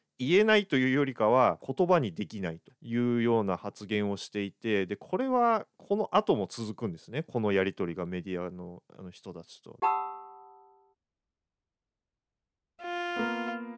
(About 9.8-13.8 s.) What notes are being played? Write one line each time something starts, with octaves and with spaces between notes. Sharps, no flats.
G4 F#5 A5 B5 D#6 E6
F4
A#3 B3